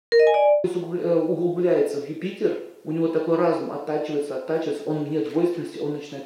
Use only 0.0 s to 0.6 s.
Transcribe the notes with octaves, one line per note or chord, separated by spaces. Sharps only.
A#4
D#5
G#5
D5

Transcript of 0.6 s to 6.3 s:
э, углубляется в Юпитер, у него такой разум оттачивается, оттачивается, он вне двойственности, он начинает